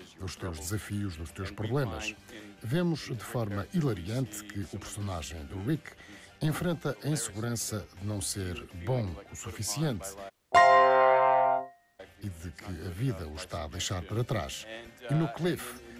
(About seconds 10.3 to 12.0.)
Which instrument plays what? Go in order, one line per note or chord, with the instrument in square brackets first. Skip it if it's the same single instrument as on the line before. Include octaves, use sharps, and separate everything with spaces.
[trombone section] C3 [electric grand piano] F5 C6 A#6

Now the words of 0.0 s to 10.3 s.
dos teus desafios, dos teus problemas. Vemos de forma hilariante que o personagem do Rick enfrenta a insegurança de não ser bom o suficiente